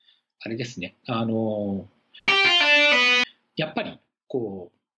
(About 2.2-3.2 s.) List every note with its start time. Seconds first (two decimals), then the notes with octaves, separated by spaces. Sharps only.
2.29 G4
2.45 F4
2.61 D4
2.93 B3